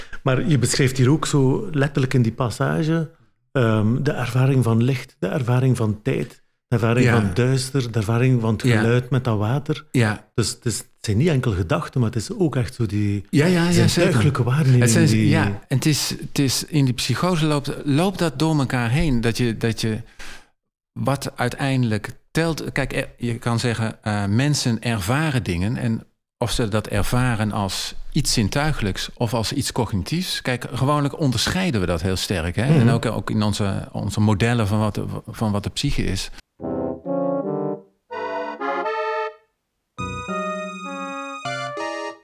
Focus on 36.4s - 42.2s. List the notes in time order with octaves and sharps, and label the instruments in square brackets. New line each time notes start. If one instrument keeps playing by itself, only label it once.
[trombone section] E2 G2 C3 C4
D3 F3 C#4
D3 D#3 G3
[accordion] G2 A3 B4 A#5
F#3 C#4 F4 G#4
A4 D#5 A5
[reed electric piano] C2 F#2 B2 [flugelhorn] B4 [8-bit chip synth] D#6
[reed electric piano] F#3 G3 F6 [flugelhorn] D#5
[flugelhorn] C#4
[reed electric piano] C3 [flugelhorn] D5 [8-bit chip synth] F5 D6 F#6
[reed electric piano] E4 D#5 [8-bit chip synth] G#4 A#5